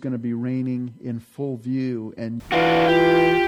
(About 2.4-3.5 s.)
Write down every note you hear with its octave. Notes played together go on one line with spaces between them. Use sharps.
E3 D4 F4 F#4
F4 G4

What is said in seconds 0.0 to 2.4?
going to be reigning in full view, and